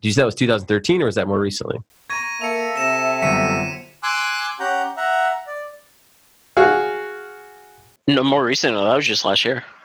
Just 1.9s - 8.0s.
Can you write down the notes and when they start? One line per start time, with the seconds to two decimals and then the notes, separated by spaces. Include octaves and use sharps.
2.10 A#5 C#6 G#6 A#6 D#7
2.41 A#3 A4 E5 C#7 F7
2.76 C3 A#6 E7
3.22 G1 F#2 D3 B6 C#7 D#7
4.03 G#5 C6 D6 E6 F#6
4.60 C#4 G4 F#5 A#5 G6
4.97 E5 F#5 A#5
5.47 D5
6.57 F#4 G#4 F5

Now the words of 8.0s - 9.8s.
No, more recently, that was just last year.